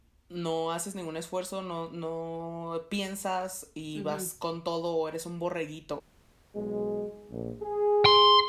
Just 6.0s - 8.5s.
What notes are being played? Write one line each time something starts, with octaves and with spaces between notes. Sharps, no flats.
B1 G#3
A#1
G#4
C6